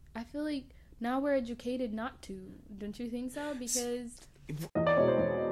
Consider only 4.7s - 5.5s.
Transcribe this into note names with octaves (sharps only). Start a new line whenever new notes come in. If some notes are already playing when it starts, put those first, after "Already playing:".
E2 D#5
D5
B2 G#3 C#5
C5
E2 C#5